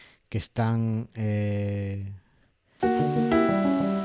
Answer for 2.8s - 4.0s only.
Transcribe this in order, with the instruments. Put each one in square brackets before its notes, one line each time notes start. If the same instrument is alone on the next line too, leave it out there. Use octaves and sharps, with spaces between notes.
[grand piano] A#3 [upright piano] F#4
[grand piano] D3
A#3
[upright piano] E4 [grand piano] G4
[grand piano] G3
C#4
G3